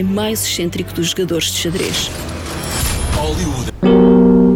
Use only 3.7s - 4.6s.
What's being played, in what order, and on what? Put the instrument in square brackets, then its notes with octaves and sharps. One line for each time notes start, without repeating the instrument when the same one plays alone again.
[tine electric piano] F#3 B3 G4 A#4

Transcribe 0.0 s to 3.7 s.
mais excêntrico dos jogadores de xadrez. Hollywood